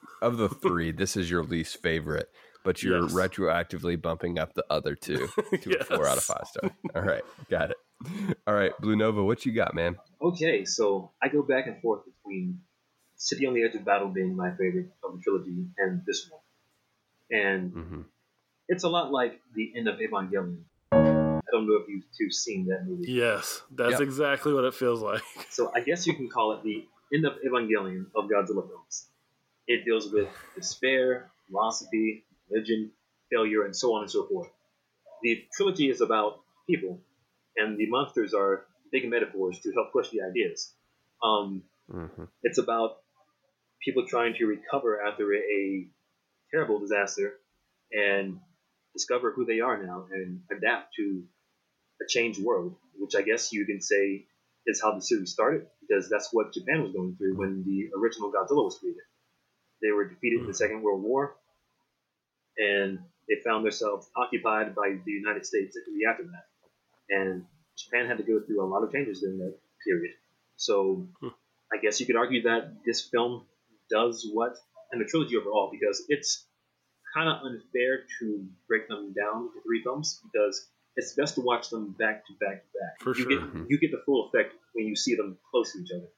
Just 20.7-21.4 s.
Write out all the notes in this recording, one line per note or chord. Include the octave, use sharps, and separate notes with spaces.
D#2 D#3 C#5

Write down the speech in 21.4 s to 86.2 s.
I don't know if you've two seen that movie. Yes, that's yep. exactly what it feels like. so I guess you can call it the end of Evangelion of Godzilla films. It deals with despair, philosophy, religion, failure, and so on and so forth. The trilogy is about people, and the monsters are big metaphors to help push the ideas. Um, mm-hmm. It's about people trying to recover after a terrible disaster and discover who they are now and adapt to a changed world, which I guess you can say is how the series started, because that's what Japan was going through when the original Godzilla was created. They were defeated in the hmm. Second World War, and they found themselves occupied by the United States in the aftermath. And Japan had to go through a lot of changes during that period. So hmm. I guess you could argue that this film does what, and the trilogy overall, because it's kind of unfair to break them down into three films because it's best to watch them back to back to back. For you sure. Get, mm-hmm. you get the full effect when you see them close to each other.